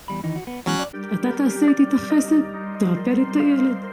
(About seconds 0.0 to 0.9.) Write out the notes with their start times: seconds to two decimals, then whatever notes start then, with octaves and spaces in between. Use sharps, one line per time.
0.08 E2 G3 B5
0.24 D#3 E3 D#4
0.36 F#4
0.47 B3
0.66 E2 E3 F#3 G#3 C#4 F#6
0.79 D5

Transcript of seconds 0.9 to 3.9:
אתה תעשה איתי את החסד, תרפא לי את הילד,